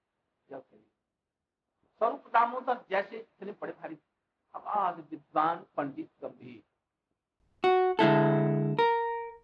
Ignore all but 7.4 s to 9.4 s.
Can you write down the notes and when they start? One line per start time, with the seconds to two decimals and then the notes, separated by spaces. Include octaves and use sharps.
7.64 F#4
7.99 D3 G#3 E4 A4
8.79 A#4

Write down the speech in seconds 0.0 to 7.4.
जब स्वरूप दामोदर जैसे इतने बड़े भारी, आवाज़, विद्वान, पंडित, गंभीर,